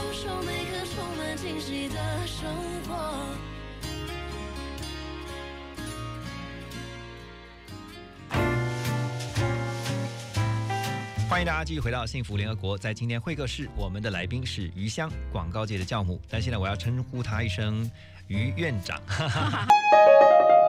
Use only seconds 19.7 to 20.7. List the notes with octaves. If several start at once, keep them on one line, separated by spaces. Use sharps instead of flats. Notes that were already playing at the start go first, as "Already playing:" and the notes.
Already playing: G#5
D#5
C#5
D#5
F5
D#5
F5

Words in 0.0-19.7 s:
受每刻充满惊喜的生活。欢迎大家继续回到幸福联合国。在今天会客室，我们的来宾是余香，广告界的教母。但现在我要称呼他一声于院长，